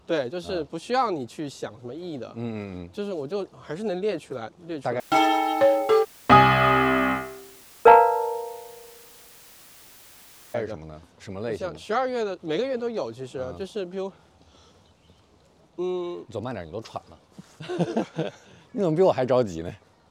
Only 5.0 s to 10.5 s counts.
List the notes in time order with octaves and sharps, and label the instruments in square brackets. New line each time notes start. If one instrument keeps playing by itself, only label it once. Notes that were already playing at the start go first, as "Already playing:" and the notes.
[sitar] D#4 G#4 A4 [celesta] G5 C#7
[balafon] C#5
[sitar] G4 [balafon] A4
[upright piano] C2 G#5 D#6
[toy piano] A#4 B4 D5 F5 A5 A#5